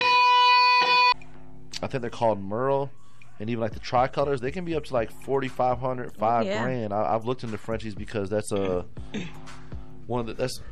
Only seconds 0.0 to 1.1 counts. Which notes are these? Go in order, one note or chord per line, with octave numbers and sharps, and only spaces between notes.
B4
B4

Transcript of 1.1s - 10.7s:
I think they're called Merle, and even like the tricolors, they can be up to like forty five hundred, five yeah. grand. I, I've looked into Frenchies because that's a one of the that's